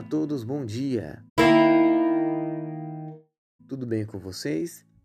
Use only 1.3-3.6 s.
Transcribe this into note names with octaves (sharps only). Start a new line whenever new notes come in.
D#3 A#3 E4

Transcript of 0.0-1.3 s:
a todos, bom dia!